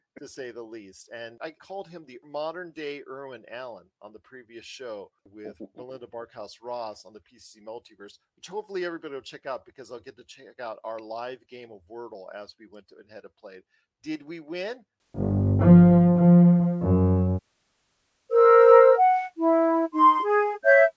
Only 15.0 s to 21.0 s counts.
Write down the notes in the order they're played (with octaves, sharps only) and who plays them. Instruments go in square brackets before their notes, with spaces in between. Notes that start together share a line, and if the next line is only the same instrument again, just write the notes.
[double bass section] G1
F3
F3
F#2
[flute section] A#4 C5 E6
F#5
E4
D#4 C6
G#4
C#5 E5 G6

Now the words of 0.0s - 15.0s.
to say the least. And I called him the modern day Irwin Allen on the previous show with Melinda Barkhouse Ross on the PC Multiverse, which hopefully everybody will check out because I'll get to check out our live game of Wordle as we went to and had it played. Did we win?